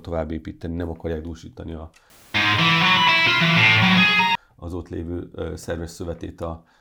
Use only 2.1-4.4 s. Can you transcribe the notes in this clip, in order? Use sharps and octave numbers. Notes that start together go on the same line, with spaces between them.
G#2
E3
F#3
B5
E4
F4
E3
A2
F#3
G#4
A#5